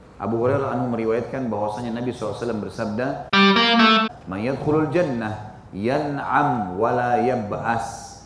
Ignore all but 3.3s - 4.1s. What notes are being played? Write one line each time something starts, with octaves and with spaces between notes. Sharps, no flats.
G3
A#3
A3